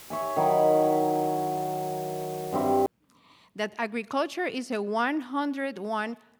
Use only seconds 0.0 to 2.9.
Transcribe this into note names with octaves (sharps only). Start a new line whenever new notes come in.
C#5 E5 G#5
D#3 F#3 E4 B5
G2 C4 E4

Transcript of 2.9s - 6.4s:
That agriculture is a 101